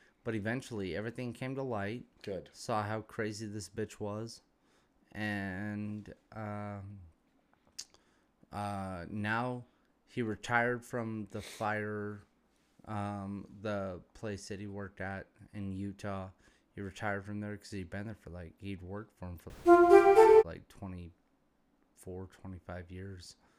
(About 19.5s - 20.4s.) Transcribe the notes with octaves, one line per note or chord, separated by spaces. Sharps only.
F4
G4
A4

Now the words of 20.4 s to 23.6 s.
like 24, 25 years,